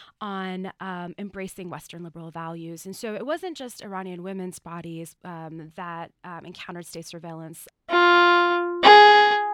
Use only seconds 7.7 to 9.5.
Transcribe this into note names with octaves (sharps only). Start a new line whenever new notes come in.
F4
G#4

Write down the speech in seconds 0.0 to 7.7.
on um, embracing Western liberal values. And so it wasn't just Iranian women's bodies um, that that um, encountered state surveillance,